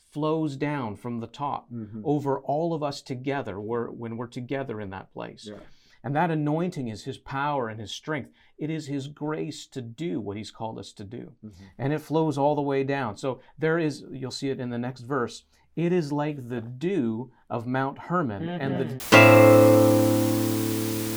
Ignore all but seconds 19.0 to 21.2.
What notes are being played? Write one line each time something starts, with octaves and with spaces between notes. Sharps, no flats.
A2 C4 D4 E5 F5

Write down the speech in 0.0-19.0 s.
flows down from the top Mhm. over all of us together we're, when we're together in that place. Yeah. And that anointing is his power and his strength. It is his grace to do what he's called us to do. Mhm. And it flows all the way down. So there is, you'll see it in the next verse. It is like the dew of Mount Hermon and the Mhm.